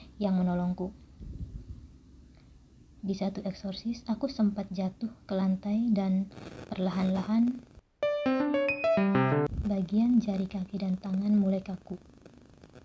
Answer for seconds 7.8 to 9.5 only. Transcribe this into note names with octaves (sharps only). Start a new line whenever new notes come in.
D5
C4
D4
C#5
D#7
E5
G3
C3
D3